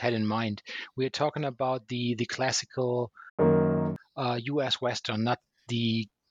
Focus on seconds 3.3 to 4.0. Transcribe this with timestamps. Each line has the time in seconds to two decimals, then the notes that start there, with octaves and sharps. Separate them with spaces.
3.39 F#2 D#3 A#3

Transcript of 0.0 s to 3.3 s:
had in mind. We are talking about the the classical